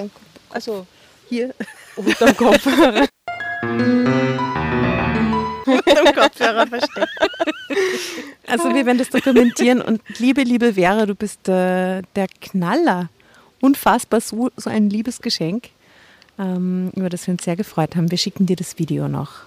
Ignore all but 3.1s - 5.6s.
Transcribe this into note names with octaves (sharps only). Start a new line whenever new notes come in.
F5
G#6
A#2
B3
C3
B5
D#2
B2
A#1
D#2
A3
B5